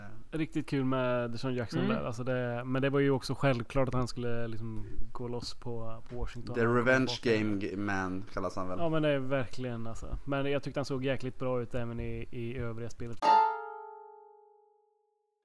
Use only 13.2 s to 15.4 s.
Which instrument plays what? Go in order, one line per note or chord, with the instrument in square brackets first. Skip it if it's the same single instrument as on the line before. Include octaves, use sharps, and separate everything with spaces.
[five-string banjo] G#4 A4 F5 A5 A#5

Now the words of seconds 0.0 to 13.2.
Det, riktigt kul med Deshaun Jackson Mm. där. Alltså det, men det var ju också självklart att han skulle liksom gå loss på, på Washington. The Revenge. Game Man kallas han väl. Ja men det är verkligen alltså. Men jag tyckte han såg jäkligt bra ut även i, i övriga spelet.